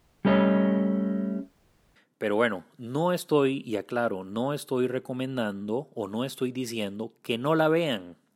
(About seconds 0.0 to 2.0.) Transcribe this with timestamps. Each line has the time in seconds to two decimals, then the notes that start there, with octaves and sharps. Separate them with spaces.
0.25 G3 A3 C#4 C#5 D#5